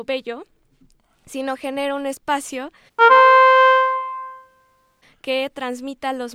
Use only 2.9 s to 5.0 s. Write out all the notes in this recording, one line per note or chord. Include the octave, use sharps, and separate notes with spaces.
A#4
C5